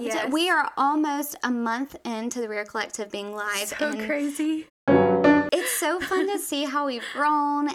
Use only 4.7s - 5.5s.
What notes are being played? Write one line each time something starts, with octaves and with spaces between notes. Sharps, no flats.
G2 F#3 C#4
D4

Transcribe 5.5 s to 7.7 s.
It's so fun to see how we've grown.